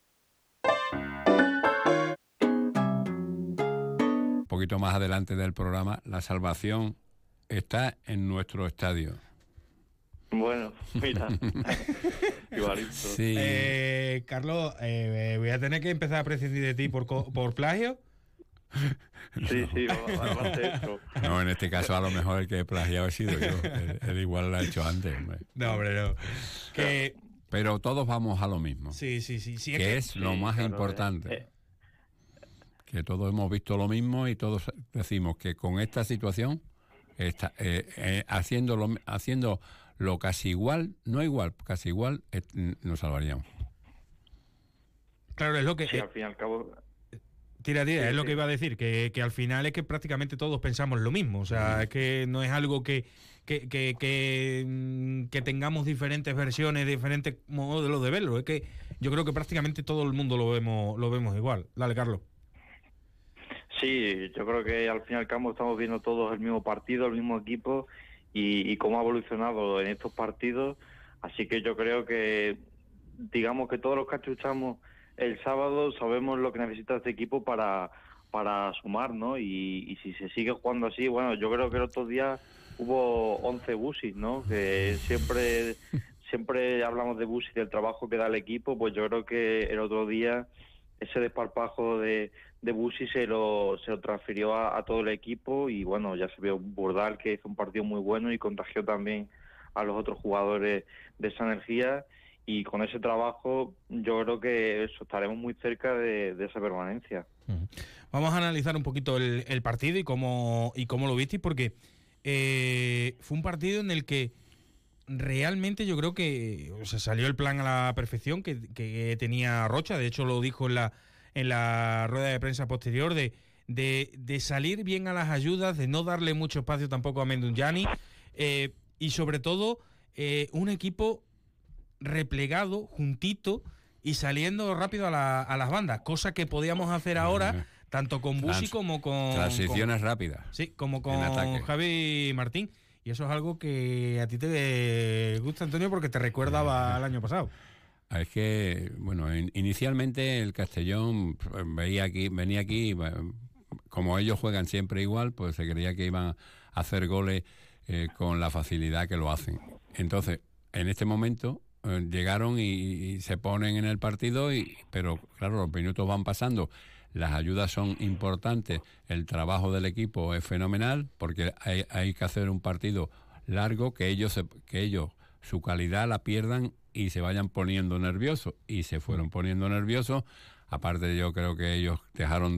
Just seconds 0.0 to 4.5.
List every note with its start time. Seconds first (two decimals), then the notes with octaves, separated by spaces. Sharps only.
0.64 C5 D5
0.92 C#2
1.26 G3 D4 E4 F#4 B4 D5
1.38 C#4 F#6 A6
1.63 A4 C5 C#5 A5 E6 G6
1.85 D#3 F4 C#5
2.42 B3 C#4 D#4 G#4 C5
2.75 B1 C3 G3 E5 G#5
3.06 F2 F#3
3.58 C#2 G#4 F5
3.99 B3 D4 A4 B4 C#5 D#5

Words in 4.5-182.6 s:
poquito más adelante del programa, la salvación está en nuestro estadio. Bueno, mira, igualito. Sí. Eh, Carlos, eh, voy a tener que empezar a prescindir de ti por, co- por plagio. Sí, sí, va, va- va a eso. No, en este caso a lo mejor el que he plagiado he sido yo. Él, él igual lo ha hecho antes. hombre. No, hombre, no. Que, Pero todos vamos a lo mismo. sí, sí, sí. sí, que es lo Sí, más claro, importante. eh, Que todos hemos visto lo mismo y todos decimos que con esta situación, está, eh, eh, haciendo, lo, haciendo lo casi igual, no igual, casi igual, eh, nos salvaríamos. Claro, es lo que. Sí, eh, al fin y al cabo. Tira, tira, Sí, es lo que iba a decir, que, que al final es que prácticamente todos pensamos lo mismo. O sea, es que no es algo que, que, que, que, mm, que tengamos diferentes versiones, diferentes modelos de verlo. Es que yo creo que prácticamente todo el mundo lo vemos, lo vemos igual. Dale, Carlos. Sí, yo creo que al fin y al cabo estamos viendo todos el mismo partido, el mismo equipo y, y cómo ha evolucionado en estos partidos. Así que yo creo que, digamos que todos los que el sábado sabemos lo que necesita este equipo para, para sumar, ¿no? Y, y si se sigue jugando así, bueno, yo creo que el otro día hubo 11 busis, ¿no? Que siempre, siempre hablamos de busis, del trabajo que da el equipo, pues yo creo que el otro día ese desparpajo de, de Busi se lo, se lo transfirió a, a todo el equipo y bueno, ya se vio Burdal que hizo un partido muy bueno y contagió también a los otros jugadores de esa energía y con ese trabajo yo creo que eso, estaremos muy cerca de, esa permanencia. Vamos a analizar un poquito el, partido y cómo, y cómo lo visteis, porque eh, fue un partido en el que realmente yo creo que o sea, salió el plan a la perfección que, tenía Rocha, de hecho lo dijo en la, en la rueda de prensa posterior, de, de, de salir bien a las ayudas, de no darle mucho espacio tampoco a Mendunjani, eh, y sobre todo eh, un equipo replegado, juntito y saliendo rápido a, la- a las bandas, cosa que podíamos hacer ahora tanto con Busi como con... Transiciones con- rápidas. Sí, como con. Javi Martín. Y eso es algo que a ti te gusta, Antonio, porque te recuerdaba al año pasado. Es que, bueno, in- inicialmente el Castellón pues, veía aquí, venía aquí, como ellos juegan siempre igual, pues se creía que iban a hacer goles eh, con la facilidad que lo hacen. Entonces, en este momento llegaron y, y se ponen en el partido, y, pero claro, los minutos van pasando, las ayudas son importantes, el trabajo del equipo es fenomenal, porque hay, hay que hacer un partido largo que ellos, se- que ellos su calidad la pierdan y se vayan poniendo nerviosos. Y se fueron poniendo nerviosos. Aparte, yo creo que ellos dejaron